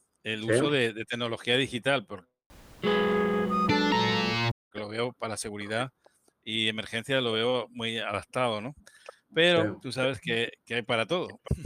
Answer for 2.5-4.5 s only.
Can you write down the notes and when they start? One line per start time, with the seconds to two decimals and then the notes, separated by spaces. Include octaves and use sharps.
2.84 F#3 G#3 G#4 B4
3.49 D#6
3.69 D4 A4
3.92 A#2 A#5